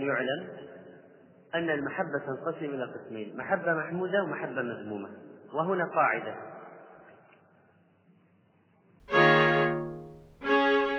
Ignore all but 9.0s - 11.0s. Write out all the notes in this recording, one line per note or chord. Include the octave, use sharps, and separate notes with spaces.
D#3 A#3 F4 G#4 C#5
C#4 G#4 C#5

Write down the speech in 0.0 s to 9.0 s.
يعلم أن المحبة تنقسم إلى قسمين محبة محمودة ومحبة مذمومة وهنا قاعدة.